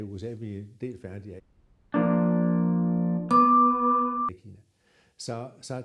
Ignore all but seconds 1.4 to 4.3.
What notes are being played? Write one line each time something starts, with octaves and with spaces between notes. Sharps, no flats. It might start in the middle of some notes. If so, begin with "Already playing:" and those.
F3 A#3 D4
B3 D6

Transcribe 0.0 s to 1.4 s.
USA. Vi er del færdige